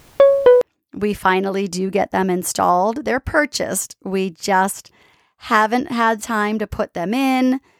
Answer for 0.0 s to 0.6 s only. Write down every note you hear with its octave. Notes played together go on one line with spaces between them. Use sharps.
C#5
B4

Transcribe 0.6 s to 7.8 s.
we finally do get them installed, they're purchased. We just haven't had time to put them in.